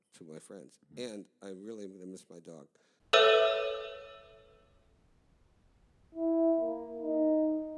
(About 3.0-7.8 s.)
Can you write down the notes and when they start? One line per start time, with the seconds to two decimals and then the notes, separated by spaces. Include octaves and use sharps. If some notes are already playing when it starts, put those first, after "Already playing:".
3.13 A4 B4 C#5 E5 E6 D#7
6.15 E4
6.59 A#3
7.02 D#4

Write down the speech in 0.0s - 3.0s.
to my friends, mm-hmm. and I really am going to miss my dog,